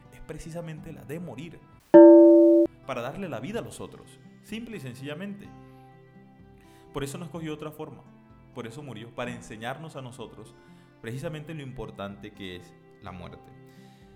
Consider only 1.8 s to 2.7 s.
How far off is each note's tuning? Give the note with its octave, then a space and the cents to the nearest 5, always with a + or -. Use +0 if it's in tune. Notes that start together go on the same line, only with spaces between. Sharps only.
E4 +30 D5 +0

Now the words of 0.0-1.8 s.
es precisamente la de morir,